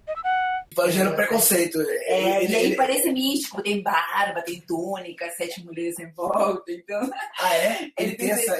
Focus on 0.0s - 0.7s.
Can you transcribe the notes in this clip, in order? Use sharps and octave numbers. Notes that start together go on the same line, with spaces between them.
D#5
E6
F#5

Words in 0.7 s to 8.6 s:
gera um preconceito. É, ele, e aí ele, parece místico, tem barba, tem túnica, sete mulheres em volta, então... Ah, é? Ele, ele tem essa...